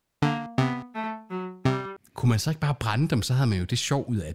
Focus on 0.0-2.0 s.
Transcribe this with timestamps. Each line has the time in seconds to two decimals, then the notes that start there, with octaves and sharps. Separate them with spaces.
0.22 D3 A#3
0.58 C3 B3
0.95 A3
1.30 F#3
1.65 C3 G3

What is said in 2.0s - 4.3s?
kunne man så ikke bare brænde dem, så havde man jo det sjov ud af